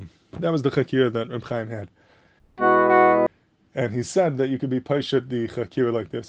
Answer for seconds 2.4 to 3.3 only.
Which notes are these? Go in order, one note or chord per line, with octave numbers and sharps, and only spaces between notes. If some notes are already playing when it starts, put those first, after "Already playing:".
B2 G#3 B3 E4 F#4
F#4